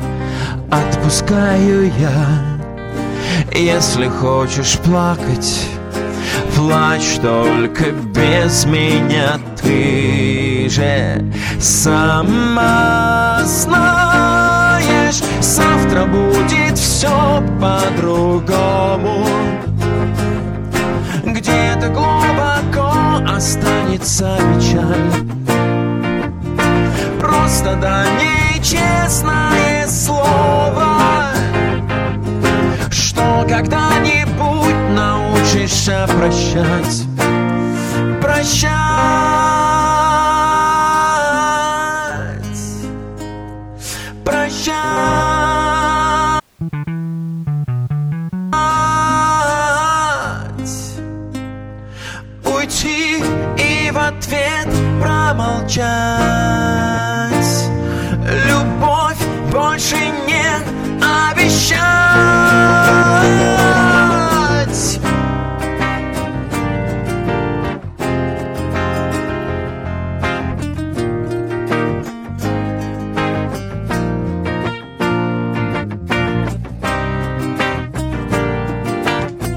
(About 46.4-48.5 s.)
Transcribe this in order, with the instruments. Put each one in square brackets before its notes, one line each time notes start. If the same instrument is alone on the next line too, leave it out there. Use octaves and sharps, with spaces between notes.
[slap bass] E3
D3
E3
D3
B2
D3
E3
F#3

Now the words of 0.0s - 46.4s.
Отпускаю я. Если хочешь плакать Плачь только без меня. Ты же сама знаешь Завтра будет все по-другому. Где-то глубоко останется печаль. Просто дай мне честное слово Что когда-нибудь научишься Прощать. Прощать